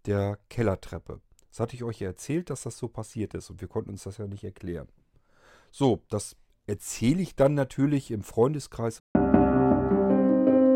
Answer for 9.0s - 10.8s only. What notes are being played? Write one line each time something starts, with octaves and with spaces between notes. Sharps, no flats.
C2
C2
C3
C2
G3
C4
D#4
C4